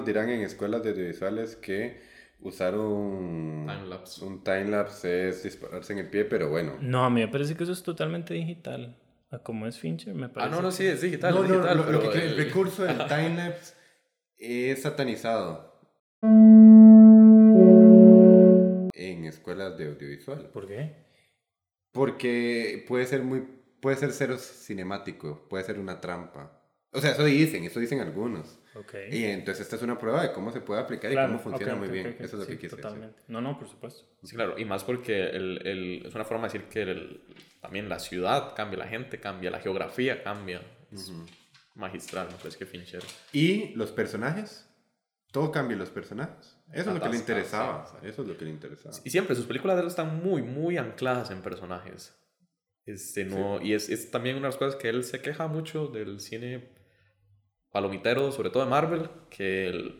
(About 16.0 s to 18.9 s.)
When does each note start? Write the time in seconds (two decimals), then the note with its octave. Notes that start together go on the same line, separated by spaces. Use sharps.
16.23 A3
17.55 F#3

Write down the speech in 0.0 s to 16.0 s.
dirán en escuelas de audiovisuales que usar un timelapse. un timelapse es dispararse en el pie, pero bueno. No, a mí me parece que eso es totalmente digital. Como es Fincher, me parece. Ah, no, no, sí, es digital. No, digital, no, lo, que el... el recurso del timelapse es satanizado